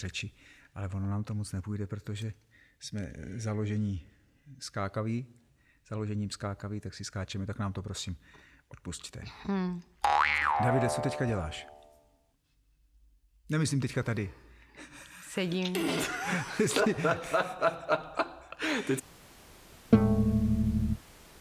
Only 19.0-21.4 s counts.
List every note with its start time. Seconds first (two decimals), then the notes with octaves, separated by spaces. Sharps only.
19.93 D#1 A2 G#3 A3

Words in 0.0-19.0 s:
řeči, ale ono nám to moc nepůjde, protože jsme založení skákaví, založením skákaví, tak si skáčeme, tak nám to prosím odpustíte. Hmm. Davide, co teďka děláš? Nemyslím teďka tady. Sedím. Teď